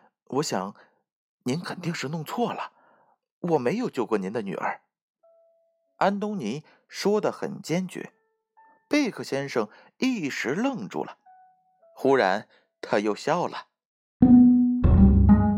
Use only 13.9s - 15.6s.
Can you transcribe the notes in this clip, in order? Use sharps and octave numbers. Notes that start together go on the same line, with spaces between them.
B3
D#1 B1 F#2 B2
C#2 G2 G3
G#3